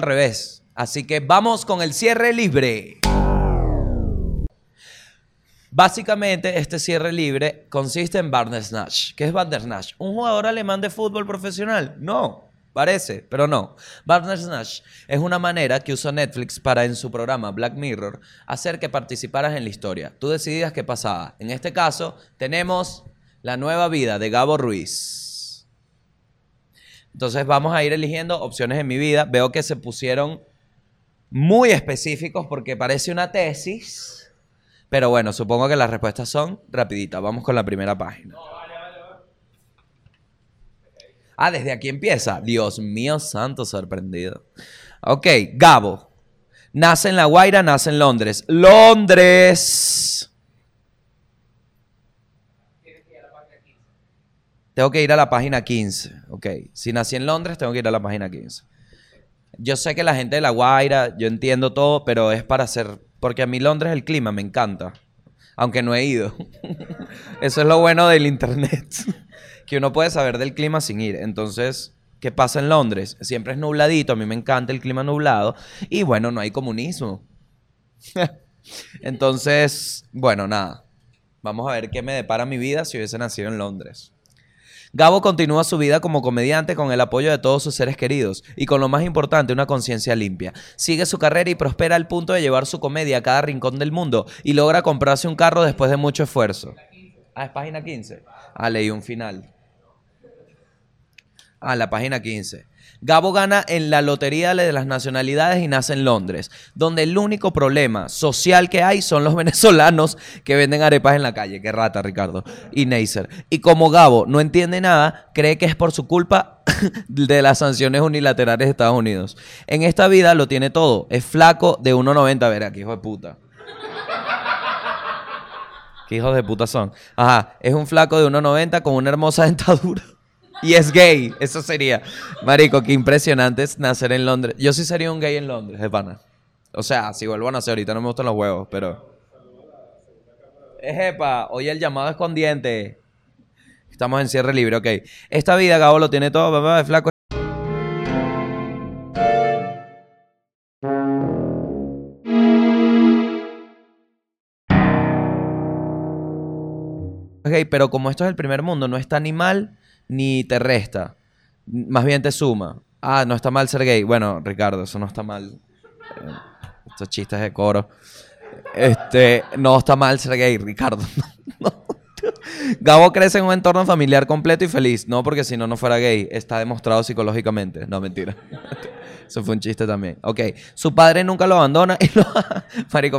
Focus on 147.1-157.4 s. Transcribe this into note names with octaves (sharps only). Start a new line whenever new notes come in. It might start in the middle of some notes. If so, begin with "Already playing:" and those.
B1 D#3 G#3 D4
D#3 F3 A3 F4
F#1 C3 E3
A#2 C#3 F#3 A4 D5 F5
C#3
E1
C#2
A#3 E4 G#4
F#2 B2 D#3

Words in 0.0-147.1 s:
revés. Así que vamos con el cierre libre. Básicamente, este cierre libre consiste en Bandersnatch. ¿Qué es Bandersnatch? ¿Un jugador alemán de fútbol profesional? No, parece, pero no. Bandersnatch es una manera que usó Netflix para en su programa Black Mirror hacer que participaras en la historia. Tú decidías qué pasaba. En este caso, tenemos la nueva vida de Gabo Ruiz. Entonces vamos a ir eligiendo opciones en mi vida. Veo que se pusieron muy específicos porque parece una tesis. Pero bueno, supongo que las respuestas son rapiditas. Vamos con la primera página. Ah, desde aquí empieza. Dios mío santo, sorprendido. Ok, Gabo. Nace en La Guaira, nace en Londres. Londres. Tengo que ir a la página 15. Ok. Si nací en Londres, tengo que ir a la página 15. Yo sé que la gente de La Guaira, yo entiendo todo, pero es para hacer. Porque a mí Londres el clima me encanta. Aunque no he ido. Eso es lo bueno del internet. Que uno puede saber del clima sin ir. Entonces, ¿qué pasa en Londres? Siempre es nubladito. A mí me encanta el clima nublado. Y bueno, no hay comunismo. Entonces, bueno, nada. Vamos a ver qué me depara mi vida si hubiese nacido en Londres. Gabo continúa su vida como comediante con el apoyo de todos sus seres queridos y con lo más importante, una conciencia limpia. Sigue su carrera y prospera al punto de llevar su comedia a cada rincón del mundo y logra comprarse un carro después de mucho esfuerzo. Ah, es página 15. Ah, leí un final. Ah, la página 15. Gabo gana en la lotería de las nacionalidades y nace en Londres, donde el único problema social que hay son los venezolanos que venden arepas en la calle. Qué rata, Ricardo. Y Neisser. Y como Gabo no entiende nada, cree que es por su culpa de las sanciones unilaterales de Estados Unidos. En esta vida lo tiene todo. Es flaco de 1,90. A ver, aquí, hijo de puta. ¿Qué hijos de puta son? Ajá, es un flaco de 1,90 con una hermosa dentadura. Y es gay, eso sería. Marico, qué impresionante es nacer en Londres. Yo sí sería un gay en Londres, de. O sea, si vuelvo a nacer, ahorita no me gustan los huevos, pero. Ejepa, oye el llamado escondiente. Estamos en cierre libre, ok. Esta vida, Gabo lo tiene todo, papá, de flaco